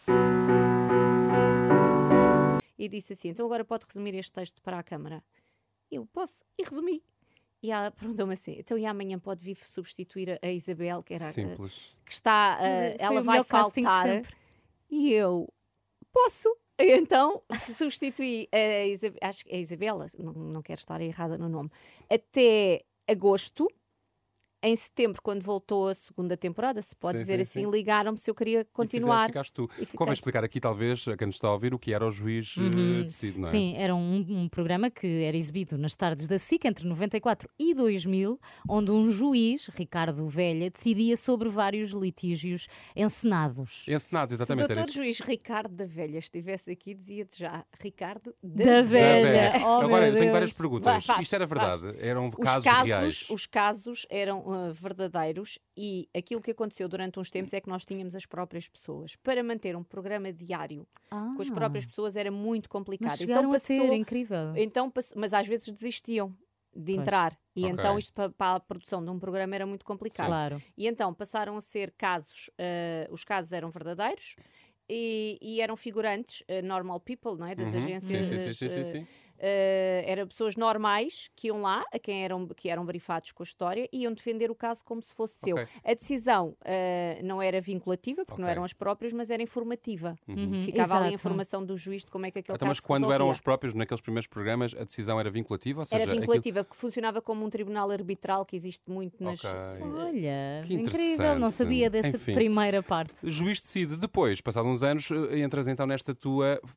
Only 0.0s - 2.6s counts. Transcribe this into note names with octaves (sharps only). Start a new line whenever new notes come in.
B2 F#3 B3
B2 F#3 B3
B2 F#3 B3
B2 F#3 B3
D3 G3 B3 F#4
D3 G3 B3 F#4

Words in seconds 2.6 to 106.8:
e disse assim: então agora pode resumir este texto para a Câmara. Eu posso, e resumi. E ela perguntou-me assim: então e amanhã pode vir substituir a Isabel, que era a- Simples. que está, uh, o ela vai faltar. E eu, posso? Então substituí a Isabela, acho que é Isabela, não, não quero estar errada no nome, até agosto. Em setembro, quando voltou a segunda temporada, se pode Sim, dizer sim, assim, sim. ligaram-me se eu queria E continuar. fizer, ficaste tu. E. Convém explicar aqui, talvez, a quem nos está a ouvir, o que era o juiz eh, decide, não é? Sim, era um, um programa que era exibido nas tardes da SIC entre 94 e 2000, onde um juiz, Ricardo Velha, decidia sobre vários litígios encenados. Encenados, Se o exatamente. doutor juiz Ricardo da Velha estivesse aqui, dizia-te já, Ricardo da, Da Da velha. velha. Oh, Agora, eu tenho várias perguntas. Vai, faz, Isto era verdade? Eram Os casos, casos, reais? os casos eram uh, verdadeiros e aquilo que aconteceu durante uns tempos é que nós tínhamos as próprias pessoas. Para manter um programa diário com as Ah. próprias pessoas era muito complicado. Então a ser passou, incrível. então passou- mas às vezes desistiam de entrar. E Ok. então isto pa- para, a produção de um programa era muito complicado. Claro. E então passaram a ser casos, uh, os casos eram verdadeiros. E, e eram figurantes, uh, normal people, não é? Das Uhum. agências. Sim, sim, sim, sim, uh, sim. Uh, eram pessoas normais que iam lá, a quem eram, que eram brifados com a história, e iam defender o caso como se fosse seu. Ok. A decisão uh, não era vinculativa, porque não Ok. eram as próprias, mas era informativa. Uhum, Ficava ali a exato. informação do juiz de como é que aquele Então, mas caso se quando eram resolvia. os próprios, naqueles primeiros programas, a decisão era vinculativa? Ou seja, Era aquilo- vinculativa, que funcionava como um tribunal arbitral que existe muito nas. Ok. Olha, Que incrível, não sabia dessa Enfim. primeira parte. Juiz decide depois, passados uns anos, eh, entras então nesta tua.